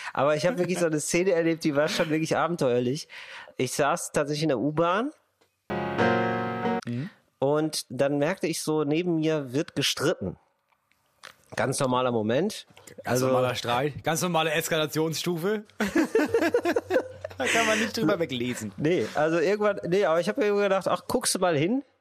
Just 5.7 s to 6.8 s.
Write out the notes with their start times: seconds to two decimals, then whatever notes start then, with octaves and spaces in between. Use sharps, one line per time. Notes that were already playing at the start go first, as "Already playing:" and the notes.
Already playing: F#2 C#3 F3 G#3
5.98 A#2 F#3 A#3 F4 C5
6.62 F#3 A#3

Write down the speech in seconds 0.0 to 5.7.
Aber ich habe wirklich so eine Szene erlebt, die war schon wirklich abenteuerlich. Ich saß tatsächlich in der U-Bahn